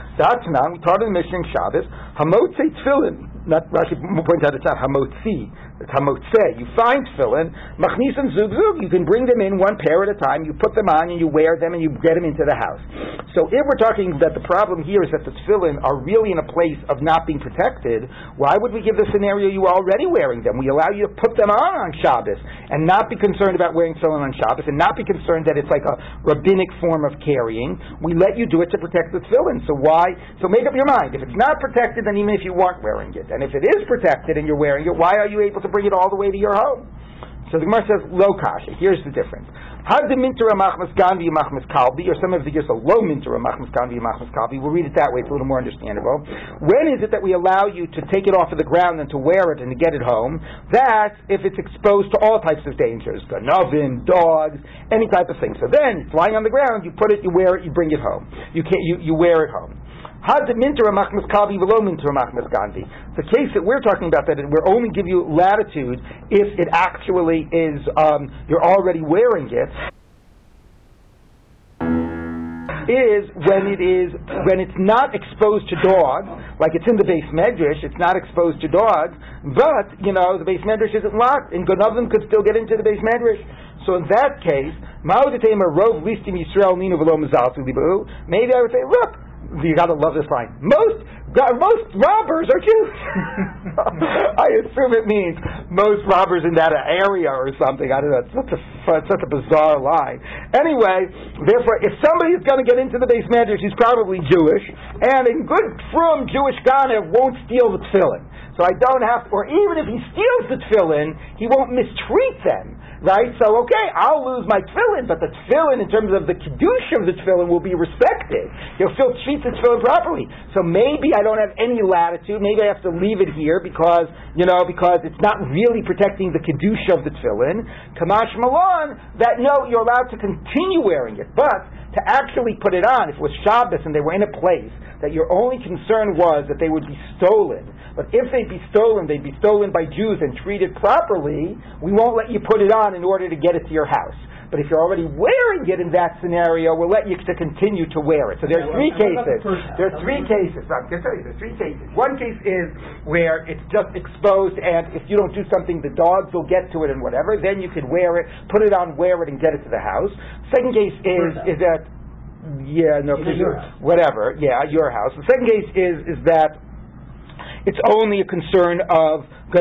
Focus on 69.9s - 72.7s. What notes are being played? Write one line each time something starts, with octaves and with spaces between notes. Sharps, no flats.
E2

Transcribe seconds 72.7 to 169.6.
is when it is when it's not exposed to dogs, like it's in the beis medrash, it's not exposed to dogs, but you know the beis medrash isn't locked, and them could still get into the beis medrash. So in that case, maybe I would say, look, you gotta love this line. Most most robbers are Jews. I assume it means most robbers in that area or something. I don't know. It's such a it's such a bizarre line. Anyway, therefore, if somebody is going to get into the beis medrash, he's probably Jewish, and a good from Jewish Ganav won't steal the tefillin. So I don't have, to, or even if he steals the tefillin, he won't mistreat them right? So okay, I'll lose my tefillin, but the tefillin, in terms of the kedusha of the tefillin, will be respected. He'll still treat the tefillin properly. So maybe I don't have any latitude. Maybe I have to leave it here because you know because it's not really protecting the kedusha of the tefillin. Kamash Malon, that no, you're allowed to continue wearing it, but to actually put it on, if it was Shabbos and they were in a place that your only concern was that they would be stolen but if they'd be stolen, they'd be stolen by Jews and treated properly, we won't let you put it on in order to get it to your house. But if you're already wearing it in that scenario, we'll let you to continue to wear it. So there's three cases. There's three cases. I'm going to tell you, there's three cases. One case is where it's just exposed, and if you don't do something, the dogs will get to it and whatever. Then you can wear it, put it on, wear it, and get it to the house. Second case is is that yeah, no, whatever. Yeah, your house. The second case is is that it's only a concern of